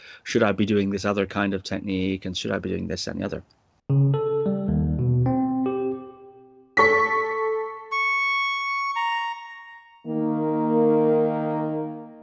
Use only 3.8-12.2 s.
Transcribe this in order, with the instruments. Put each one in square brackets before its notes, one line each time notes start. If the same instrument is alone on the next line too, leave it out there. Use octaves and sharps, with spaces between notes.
[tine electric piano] C#3
A4
G3
D#2
B2
C4
G4
[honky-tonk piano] A4 C#6 B6
[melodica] C#6
A#5
[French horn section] D#3 A#3